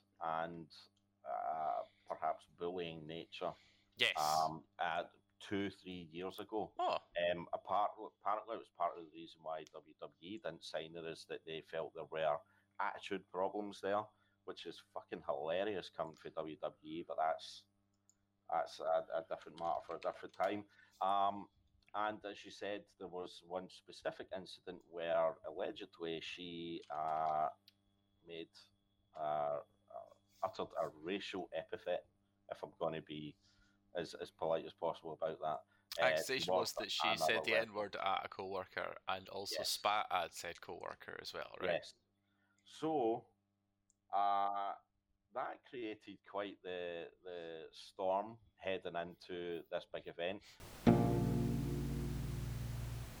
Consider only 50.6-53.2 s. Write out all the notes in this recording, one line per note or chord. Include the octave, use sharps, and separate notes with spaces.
A#1 A#2 C#3 F3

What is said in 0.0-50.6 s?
and uh, perhaps bullying nature yes. um, uh, two, three years ago. oh Um, apart, apparently, it was part of the reason why WWE didn't sign her is that they felt there were attitude problems there, which is fucking hilarious coming from WWE. But that's that's a, a different matter for a different time. Um, and as you said, there was one specific incident where allegedly she uh, made uh, uh, uttered a racial epithet. If I'm going to be as, as polite as possible about that. uh, accusation was that she said the n word at a co-worker and also Yes. spat at said co-worker as well right Yes. So, uh, that created quite the the storm heading into this big event,